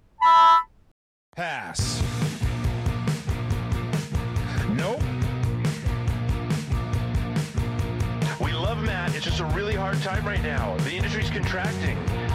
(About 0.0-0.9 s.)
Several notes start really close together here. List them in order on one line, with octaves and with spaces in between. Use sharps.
A5 B5 E6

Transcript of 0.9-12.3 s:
Pass. Nope. A really hard time right now. The industry's contracting.